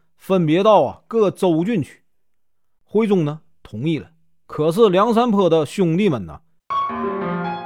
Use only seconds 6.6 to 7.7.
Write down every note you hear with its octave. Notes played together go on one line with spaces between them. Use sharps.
C#6
D#2
G3
F3
G#5